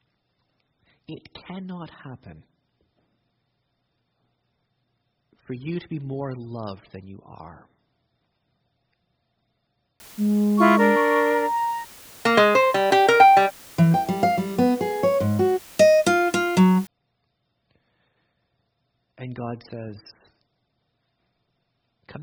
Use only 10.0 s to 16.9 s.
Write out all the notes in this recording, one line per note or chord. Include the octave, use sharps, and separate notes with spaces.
G#3
E4 F4 C#6
D4 A#4
C#6
A#5
A#3
G#3
C5
G3
G4
A#4
G5
G3
E3
G5
G3
F5
G3
B3
G#4
C#5
G#2
F#4
D#5
F4
F4
F#3